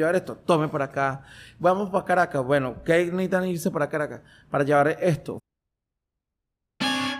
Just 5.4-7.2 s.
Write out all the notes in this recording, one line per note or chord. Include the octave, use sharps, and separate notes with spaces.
C4 D4 C#5 D5 G#5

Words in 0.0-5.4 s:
llevar esto, tome para acá, vamos para Caracas, bueno, ¿qué necesitan irse para Caracas? Para llevar esto.